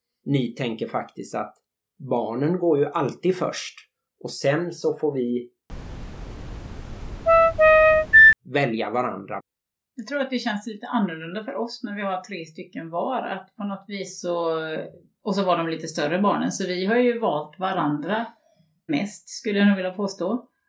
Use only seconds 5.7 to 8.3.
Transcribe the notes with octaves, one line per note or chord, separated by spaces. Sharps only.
E5
D#5
A6